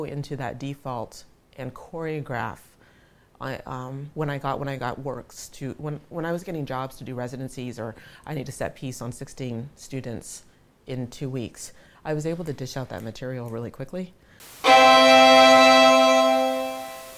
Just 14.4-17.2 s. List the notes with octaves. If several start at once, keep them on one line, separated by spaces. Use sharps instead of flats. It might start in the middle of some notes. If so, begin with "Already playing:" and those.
C4 E5